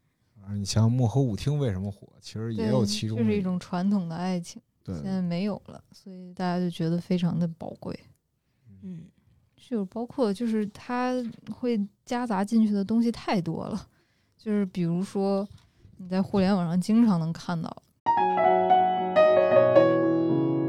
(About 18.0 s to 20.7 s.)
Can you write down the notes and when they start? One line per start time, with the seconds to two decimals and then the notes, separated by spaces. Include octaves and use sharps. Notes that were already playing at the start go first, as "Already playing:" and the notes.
18.06 A#5
18.17 F#3 G#5
18.37 E5
18.43 F#3 F#5
18.70 F#3 F#5
18.97 F#3
19.16 D#5
19.23 F#3
19.36 C#5
19.50 B2 D#5
19.56 C#5
19.76 E3 C#5
20.02 E3
20.29 C#3